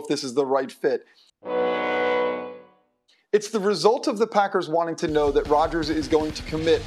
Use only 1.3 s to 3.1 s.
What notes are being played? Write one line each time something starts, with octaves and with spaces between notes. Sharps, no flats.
G#2 D3 F#3 B3 B4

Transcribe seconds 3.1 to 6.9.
It's the result of the Packers wanting to know that Rodgers is going to commit